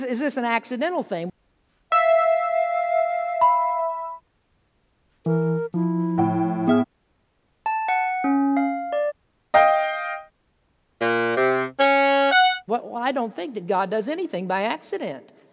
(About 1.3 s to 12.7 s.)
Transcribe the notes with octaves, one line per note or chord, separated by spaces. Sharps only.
E5 F5
B5
E3 A#4
F3 E4
A2 G5
B3 G#4 E5 F6
A5
F#5
C#4
F5
D5
D#5 F5 G5
A#2
C3
C#4
F#5